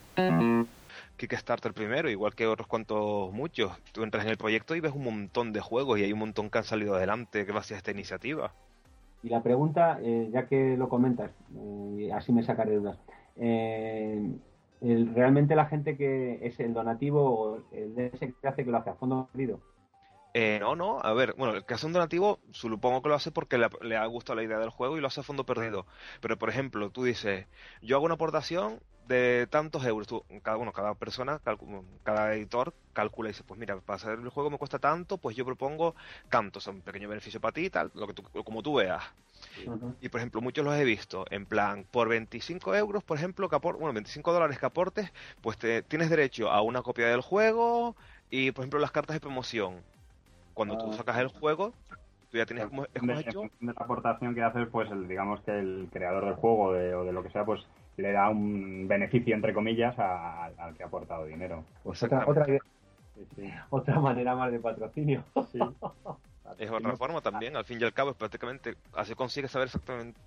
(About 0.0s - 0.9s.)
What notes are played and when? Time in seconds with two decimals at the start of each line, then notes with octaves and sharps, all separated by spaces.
0.18 F#3
0.29 E2
0.40 A#2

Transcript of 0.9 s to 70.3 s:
Kickstarter primero, igual que otros cuantos muchos. Tú entras en el proyecto y ves un montón de juegos y hay un montón que han salido adelante gracias a esta iniciativa. Y la pregunta, eh, ya que lo comentas, eh, así me sacaré dudas. Eh, ¿Realmente la gente que es el donativo o el de ese que hace que lo hace a fondo perdido? Eh, no, no, a ver, bueno, el que hace un donativo, supongo que lo hace porque le, ha gustado la idea del juego y lo hace a fondo perdido. Pero, por ejemplo, tú dices, yo hago una aportación de tantos euros. Tú, cada uno, cada persona, cada editor calcula y dice, pues mira, para hacer el juego me cuesta tanto, pues yo propongo tanto, o un pequeño beneficio para ti tal, lo que tú, como tú veas. Y por ejemplo, muchos los he visto en plan, por 25 euros, por ejemplo, que bueno, 25 dólares que aportes, pues te, tienes derecho a una copia del juego y por ejemplo las cartas de promoción cuando tú ah. sacas el juego, tú ya tienes como, hecho. De la aportación que haces, pues el, digamos que el creador del juego o de lo que sea, pues le da un beneficio, entre comillas, al que ha aportado dinero. Pues otra, otra, otra manera más de patrocinio. Es otra forma también, al fin y al cabo, es prácticamente, así consigues saber exactamente,